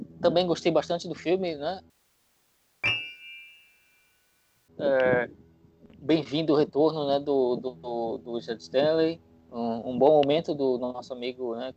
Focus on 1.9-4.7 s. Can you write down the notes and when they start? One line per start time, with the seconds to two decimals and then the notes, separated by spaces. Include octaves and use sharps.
2.84 D7 E7 F7